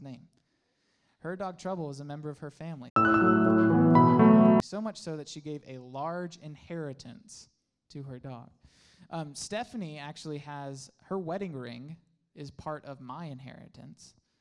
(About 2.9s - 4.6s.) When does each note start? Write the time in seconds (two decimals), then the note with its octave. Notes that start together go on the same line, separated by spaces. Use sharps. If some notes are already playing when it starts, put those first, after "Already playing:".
2.96 A2 E6
3.05 F#6
3.14 E6
3.21 F#3 A3
3.46 A2
3.70 E3 B3
3.95 B2 B5
4.19 F#3 A3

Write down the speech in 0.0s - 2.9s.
name, her dog Trouble was a member of her family,